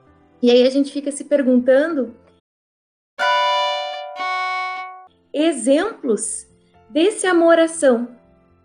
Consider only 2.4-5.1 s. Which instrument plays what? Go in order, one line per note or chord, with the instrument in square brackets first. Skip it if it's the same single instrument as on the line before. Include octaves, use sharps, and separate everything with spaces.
[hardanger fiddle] D5 [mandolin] F5 F#5 B5
[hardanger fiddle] F#4